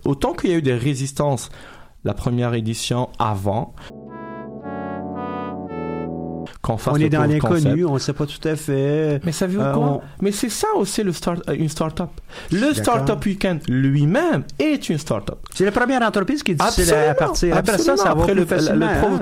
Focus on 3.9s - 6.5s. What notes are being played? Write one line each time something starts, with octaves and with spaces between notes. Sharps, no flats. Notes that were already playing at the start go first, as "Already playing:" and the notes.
Already playing: C#2 B2 A3
E4
F#2 D3 A3 C#4
B3
E2 D3 F#3 A4